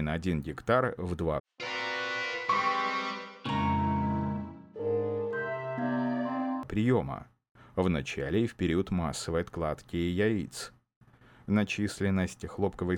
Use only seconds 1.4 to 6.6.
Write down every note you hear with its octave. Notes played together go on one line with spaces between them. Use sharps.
C4 F4 F#4 A#4 B4 D5
G3 G#3 C4 C#6
F2 A#2 C#3 G#3 E4 A#5 C#6
G#2 G#3 D4 A4 A#4
C3 E5 C6 G6
B3 D#4 D5 F5 G#6
C4 C6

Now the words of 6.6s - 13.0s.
приема в начале и в период массовой откладки яиц. На численность хлопковой